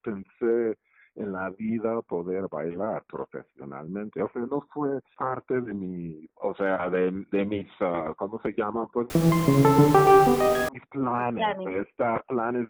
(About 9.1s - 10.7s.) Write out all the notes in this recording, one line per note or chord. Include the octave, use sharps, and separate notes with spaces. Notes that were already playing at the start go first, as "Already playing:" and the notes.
E3
C6
C#3
A4
D3
G4
G4
B3
D#5
G#6